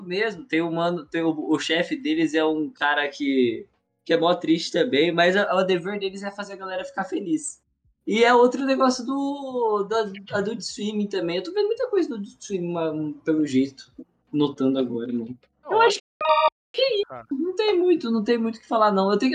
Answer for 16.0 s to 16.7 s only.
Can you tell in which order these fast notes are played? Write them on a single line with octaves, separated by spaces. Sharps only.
D#5 A#5 D6